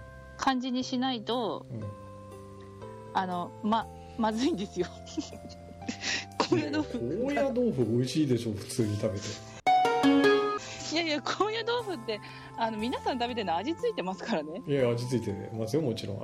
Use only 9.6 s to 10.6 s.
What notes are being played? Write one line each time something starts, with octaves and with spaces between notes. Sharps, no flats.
F#5
A#4
C#4
G#4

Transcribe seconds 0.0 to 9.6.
感じにしないとうん。うんあのままずいんですよ。高野豆腐高野豆腐美味しいでしょ普通に食べて